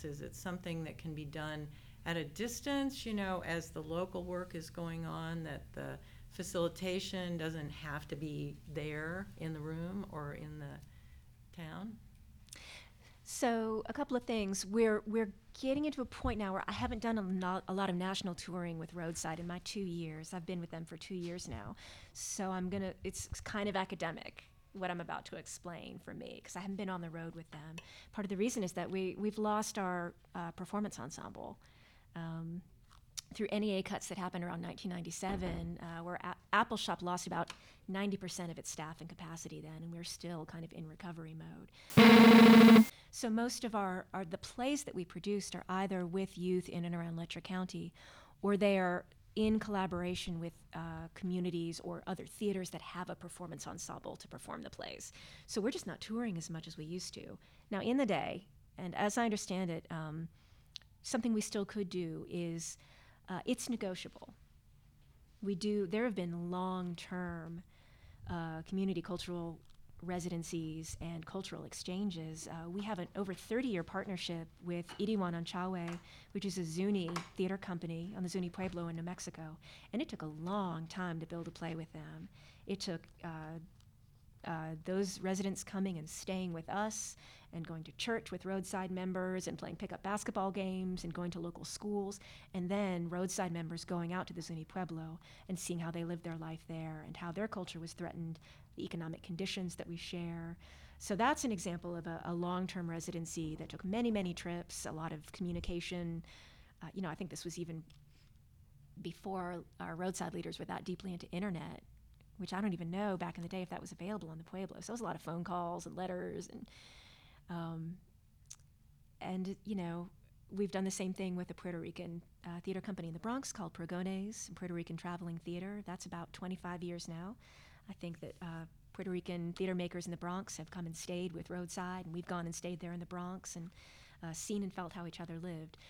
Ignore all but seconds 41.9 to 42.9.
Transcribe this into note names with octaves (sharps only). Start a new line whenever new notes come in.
A3 A#3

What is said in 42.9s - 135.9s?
So most of our, our the plays that we produced are either with youth in and around Letcher County, or they are in collaboration with uh, communities or other theaters that have a performance ensemble to perform the plays. So we're just not touring as much as we used to. Now, in the day, and as I understand it, um, something we still could do is uh, it's negotiable. We do. There have been long-term uh, community cultural residencies and cultural exchanges. Uh, we have an over 30-year partnership with Idiwanan An Chawe, which is a Zuni theater company on the Zuni Pueblo in New Mexico, and it took a long time to build a play with them. It took uh, uh, those residents coming and staying with us and going to church with roadside members and playing pickup basketball games and going to local schools and then roadside members going out to the Zuni Pueblo and seeing how they lived their life there and how their culture was threatened, the economic conditions that we share. So that's an example of a, a long-term residency that took many, many trips, a lot of communication. Uh, you know, I think this was even before our roadside leaders were that deeply into internet which I don't even know back in the day if that was available on the Pueblo. So it was a lot of phone calls and letters and um, and you know we've done the same thing with a Puerto Rican uh, theater company in the Bronx called Pregones, Puerto Rican Traveling Theater. That's about 25 years now. I think that uh, Puerto Rican theater makers in the Bronx have come and stayed with Roadside, and we've gone and stayed there in the Bronx and uh, seen and felt how each other lived.